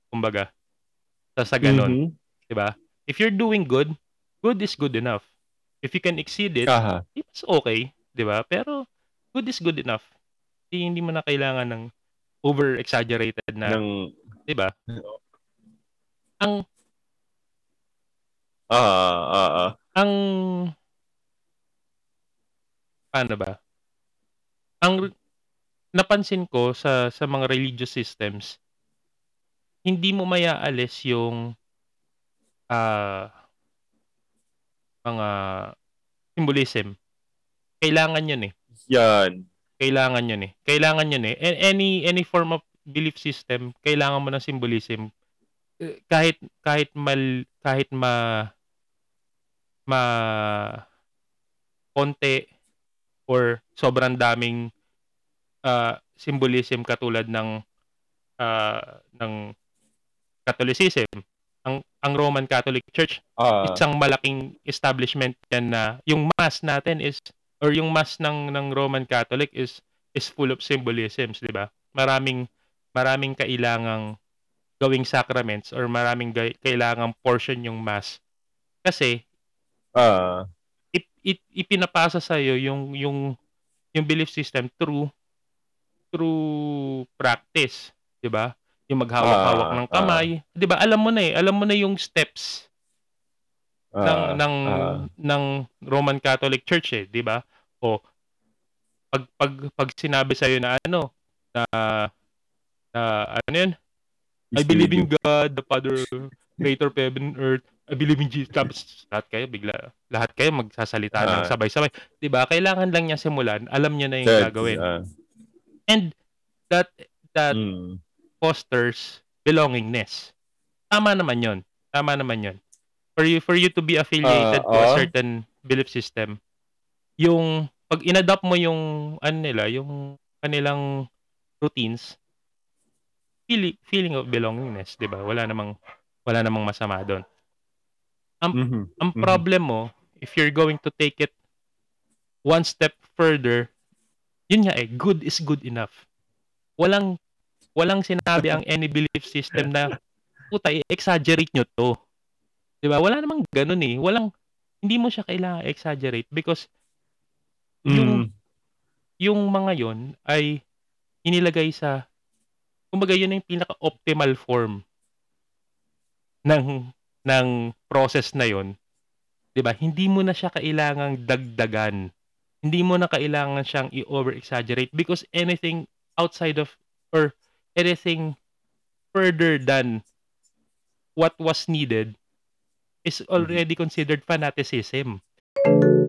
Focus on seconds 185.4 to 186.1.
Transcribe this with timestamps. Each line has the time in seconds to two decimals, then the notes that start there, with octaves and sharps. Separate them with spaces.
185.56 C#5
185.65 C#3 E3 A3 D4 G#4 B4
185.82 F#4 A4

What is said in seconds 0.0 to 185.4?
kumbaga. Sa, sa ganun. Mm-hmm. Diba? If you're doing good, good is good enough. If you can exceed it, Aha. it's okay, 'di ba? Pero good is good enough. Hindi, hindi mo na kailangan ng over exaggerated na, ng 'di ba? Ang Ah, uh, ah, uh, Ang paano ba? Ang napansin ko sa sa mga religious systems, hindi mo mayaalis yung uh, mga symbolism. Kailangan 'yun eh. Yan. Kailangan 'yun eh. Kailangan 'yun eh. Any any form of belief system, kailangan mo ng symbolism. Eh, kahit kahit mal kahit ma ma konti or sobrang daming uh, symbolism katulad ng uh, ng Catholicism ang ang Roman Catholic Church uh, isang malaking establishment yan na yung mass natin is or yung mass ng ng Roman Catholic is is full of symbolisms, 'di ba? Maraming maraming kailangang gawing sacraments or maraming ga- kailangang portion yung mass. Kasi uh, ip, ip, ipinapasa sa iyo yung yung yung belief system through through practice, 'di ba? Yung maghawak-hawak uh, ng kamay. Uh, 'Di ba? Alam mo na eh, alam mo na yung steps uh, ng ng uh, ng Roman Catholic Church eh, 'di ba? O pag pag pag sinabi sa iyo na ano na na ano yun? I believe in God, the Father, creator of heaven and earth. I believe in Jesus. Tapos lahat kayo bigla lahat kayo magsasalita uh, ng sabay-sabay. 'Di ba? Kailangan lang niya simulan, alam niya na yung gagawin. Uh, And that that mm fosters belongingness. Tama naman 'yon. Tama naman 'yon. For you for you to be affiliated uh, to a certain belief system, yung pag inadopt mo yung ano nila, yung kanilang routines, feeling, feeling of belongingness, 'di ba? Wala namang wala namang masama doon. Ang Mhm. ang Mhm. problem mo if you're going to take it one step further, yun nga eh, good is good enough. Walang walang sinabi ang any belief system na puta i-exaggerate nyo 'to. 'Di ba? Wala namang ganoon eh. Walang hindi mo siya kailangang exaggerate because yung Mm. yung mga yon ay inilagay sa kumbaga yun yung pinaka-optimal form ng ng process na yon. 'Di ba? Hindi mo na siya kailangang dagdagan. Hindi mo na kailangan siyang i-over-exaggerate because anything outside of or anything further than what was needed is already considered fanaticism.